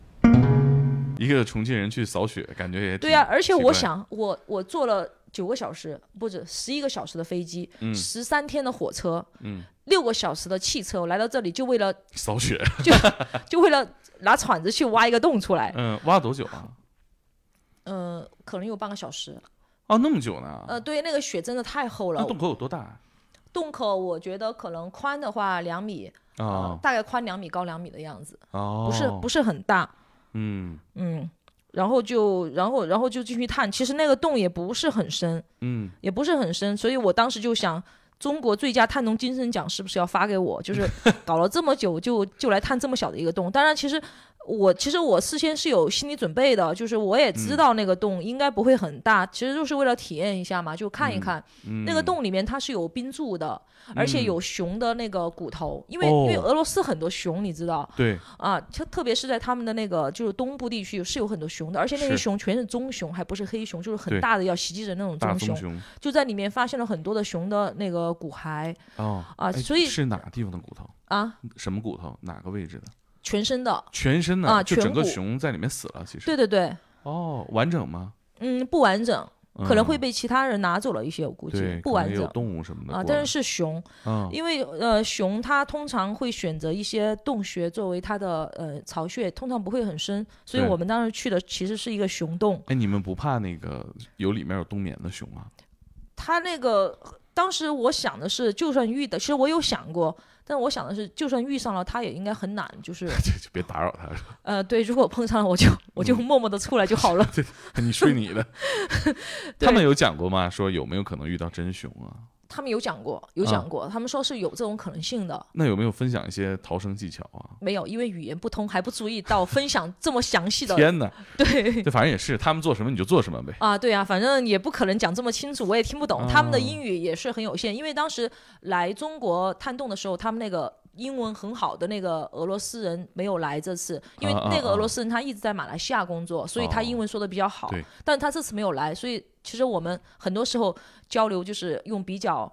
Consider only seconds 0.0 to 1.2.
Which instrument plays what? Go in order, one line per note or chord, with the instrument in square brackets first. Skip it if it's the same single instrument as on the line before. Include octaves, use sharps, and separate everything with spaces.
[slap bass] A#3
B2
C#3